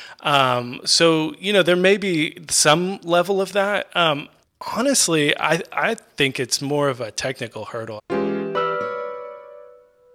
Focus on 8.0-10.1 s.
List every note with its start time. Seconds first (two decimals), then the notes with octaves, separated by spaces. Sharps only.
8.10 E3 G#3 C#4 F4 G4 E5
8.55 B4 D5 E6 F6
8.81 C#5